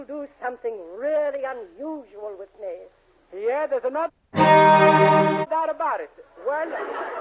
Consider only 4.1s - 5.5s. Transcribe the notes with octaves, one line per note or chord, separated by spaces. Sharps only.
D#3 G3 D#4